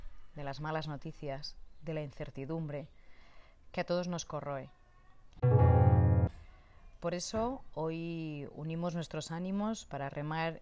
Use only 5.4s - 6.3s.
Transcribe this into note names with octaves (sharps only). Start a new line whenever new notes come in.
B2
G#2
F2